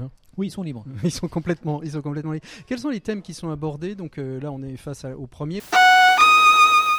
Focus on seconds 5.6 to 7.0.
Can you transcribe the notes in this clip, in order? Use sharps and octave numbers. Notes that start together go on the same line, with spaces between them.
F#5
D#6